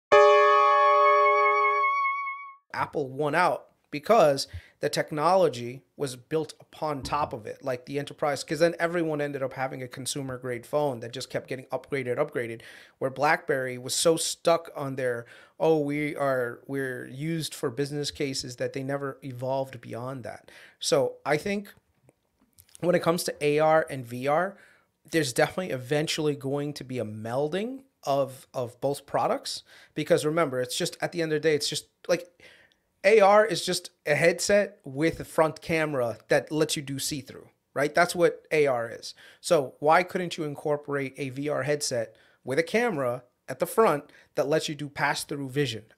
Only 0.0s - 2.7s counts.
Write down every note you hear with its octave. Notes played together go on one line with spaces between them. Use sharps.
G#4 D5 C#6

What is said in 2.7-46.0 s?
Apple won out because the technology was built upon top of it, like the enterprise. Because then everyone ended up having a consumer grade phone that just kept getting upgraded, upgraded. Where BlackBerry was so stuck on their oh we are we're used for business cases that they never evolved beyond that. So I think when it comes to AR and VR, there's definitely eventually going to be a melding of of both products because remember it's just at the end of the day it's just like AR is just a headset with a front camera that lets you do see through, right? That's what AR is. So why couldn't you incorporate a VR headset with a camera at the front that lets you do pass-through vision?